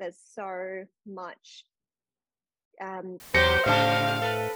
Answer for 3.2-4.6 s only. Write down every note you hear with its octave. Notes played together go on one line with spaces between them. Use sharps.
E2 C3 F#3 G4 C5 A#6 C#7
A2 C#3 C4 G4 C5 F5 A5
A4 B4